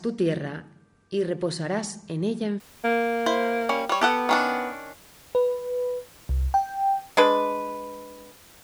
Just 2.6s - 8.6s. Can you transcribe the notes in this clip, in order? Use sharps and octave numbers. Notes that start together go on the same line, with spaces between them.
A#3
E4 C5
G3 C#4
G3 C#5
B3 G4 A4 F#5
D#3 C#4 D4
B4
C2
G5
G#3 D4 B4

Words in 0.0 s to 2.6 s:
tu tierra y reposarás en ella en